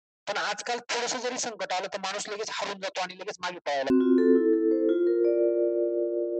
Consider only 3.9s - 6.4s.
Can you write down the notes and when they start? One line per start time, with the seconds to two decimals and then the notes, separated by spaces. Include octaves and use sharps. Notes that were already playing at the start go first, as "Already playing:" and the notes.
Already playing: C4 F#4
4.01 F4
4.18 A4
4.35 E4
4.53 A4
4.71 C5
4.89 F4
5.07 A#4
5.25 D5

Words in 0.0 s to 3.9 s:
पण आजकाल थोडस जरी संकट आलं तर माणूस लगेच हरून जातो आणि लगेच मागे पळायला